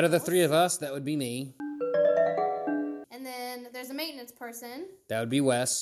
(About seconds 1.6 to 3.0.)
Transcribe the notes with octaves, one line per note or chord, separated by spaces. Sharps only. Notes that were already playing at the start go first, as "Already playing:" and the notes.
Already playing: D4
B4
D5
B4 D#5
E5
F5
G#4 F#5
D4